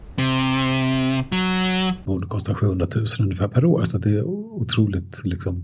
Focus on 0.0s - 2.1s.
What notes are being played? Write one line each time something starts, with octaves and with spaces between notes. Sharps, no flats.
C3
F#3